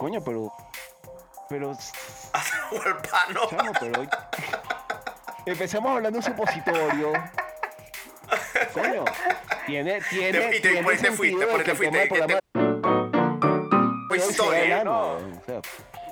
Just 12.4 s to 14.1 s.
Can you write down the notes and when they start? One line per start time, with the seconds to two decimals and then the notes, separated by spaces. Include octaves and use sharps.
12.55 A#2 F#3 A3 D4
12.83 A2 F#3 B3 D#4 C#6
13.13 D3 F3 A#3 D4
13.42 D#3 F#3 A3 D4 D6
13.71 A#2 G3 C4 D#6